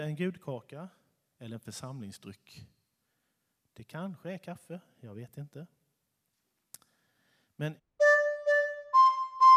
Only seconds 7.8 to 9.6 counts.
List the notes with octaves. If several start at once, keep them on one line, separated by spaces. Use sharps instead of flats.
D5
D5
C6
C6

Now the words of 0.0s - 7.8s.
en gudkaka eller en församlingsdryck? Det kanske är kaffe, jag vet inte. Men